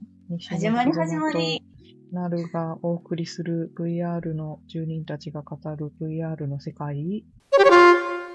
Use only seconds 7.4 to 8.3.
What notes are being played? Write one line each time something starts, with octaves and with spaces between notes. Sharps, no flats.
C#5
G4
C#5
F4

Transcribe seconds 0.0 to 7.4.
西始まり本始まり。なるがお送りする VR の住人たちが語る VR の世界、